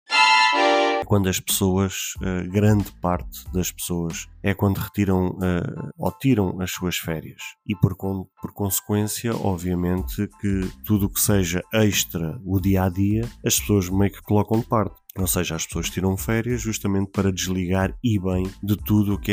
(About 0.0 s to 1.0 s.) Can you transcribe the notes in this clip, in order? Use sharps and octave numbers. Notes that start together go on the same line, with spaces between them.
A5 B5 C6 E6 F6 A6
D4 F4 G4 A#4 D5